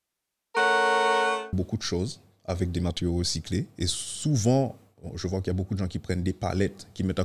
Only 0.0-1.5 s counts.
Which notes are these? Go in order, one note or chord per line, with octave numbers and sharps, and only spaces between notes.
A3 C#4 A#4 F#5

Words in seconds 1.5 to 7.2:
beaucoup de choses avec des matériaux recyclés. Et souvent, je vois qu'il y a beaucoup de gens qui prennent des palettes, qui mettent à